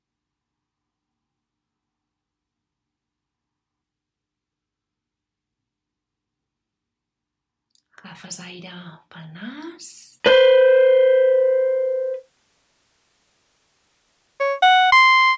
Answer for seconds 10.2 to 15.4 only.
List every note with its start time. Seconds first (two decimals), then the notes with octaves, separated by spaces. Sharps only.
10.26 B4 C5
14.40 C#5
14.62 F#5
14.92 C6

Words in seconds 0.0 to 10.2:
Agafes aire pel nas,